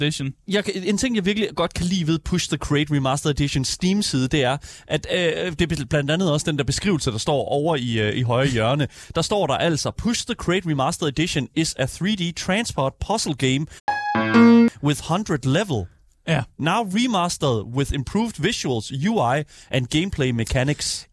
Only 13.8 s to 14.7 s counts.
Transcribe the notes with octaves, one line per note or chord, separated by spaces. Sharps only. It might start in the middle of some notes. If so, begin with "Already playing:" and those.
G#5
A2
A#3